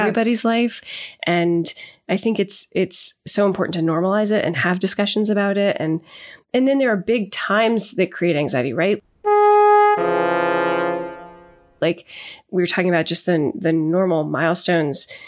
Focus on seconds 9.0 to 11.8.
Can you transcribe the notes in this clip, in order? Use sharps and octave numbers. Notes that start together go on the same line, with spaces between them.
G#4
C#3 E3 F3